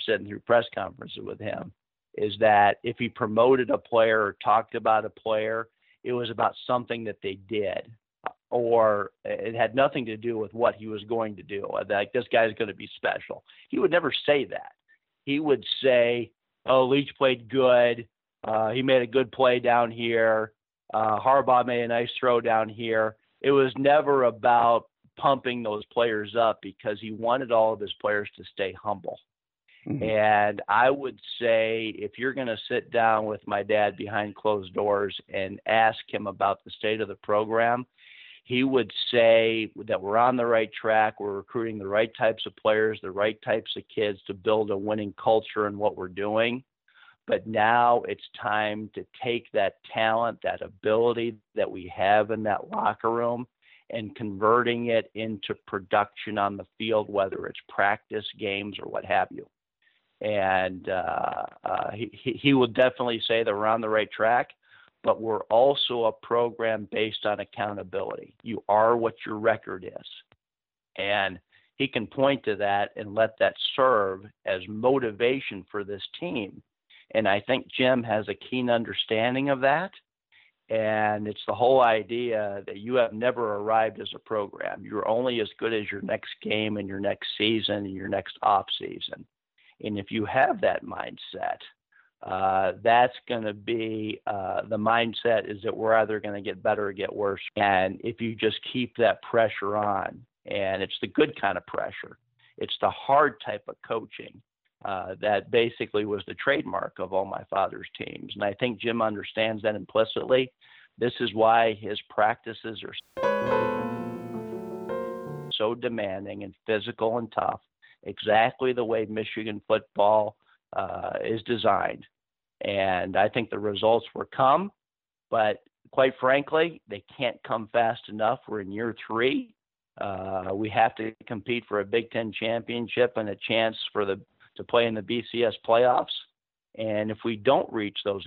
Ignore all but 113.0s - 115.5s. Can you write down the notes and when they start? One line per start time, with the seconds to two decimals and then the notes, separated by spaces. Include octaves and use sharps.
113.17 C5
113.23 G#3 B4 C#5
113.41 B2 C5
113.51 A4 B4
113.60 B2
113.78 A#2
113.97 F3
114.16 A#2
114.34 A3
114.52 F#3
114.71 F#3
114.89 A#3 A#4 C5
115.08 F#3
115.26 D3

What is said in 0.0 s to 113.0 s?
sitting through press conferences with him. Is that if he promoted a player or talked about a player, it was about something that they did, or it had nothing to do with what he was going to do. Like this guy's going to be special. He would never say that. He would say, "Oh, Leach played good. Uh, he made a good play down here. Uh, Harbaugh made a nice throw down here." It was never about pumping those players up because he wanted all of his players to stay humble. Mm-hmm. And I would say if you're going to sit down with my dad behind closed doors and ask him about the state of the program, he would say that we're on the right track, we're recruiting the right types of players, the right types of kids to build a winning culture in what we're doing. But now it's time to take that talent, that ability that we have in that locker room, and converting it into production on the field, whether it's practice games or what have you. And uh, uh, he, he will definitely say that we're on the right track, but we're also a program based on accountability. You are what your record is. And he can point to that and let that serve as motivation for this team. And I think Jim has a keen understanding of that. And it's the whole idea that you have never arrived as a program. You're only as good as your next game and your next season and your next off season. And if you have that mindset, uh, that's going to be uh, the mindset is that we're either going to get better or get worse. And if you just keep that pressure on, and it's the good kind of pressure, it's the hard type of coaching uh, that basically was the trademark of all my father's teams. And I think Jim understands that implicitly. This is why his practices are